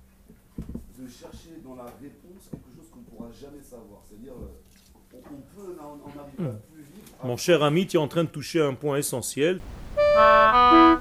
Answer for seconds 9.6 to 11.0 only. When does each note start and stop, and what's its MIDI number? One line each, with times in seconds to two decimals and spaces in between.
9.97 10.45 74
10.16 10.48 57
10.52 10.91 59
10.71 10.92 64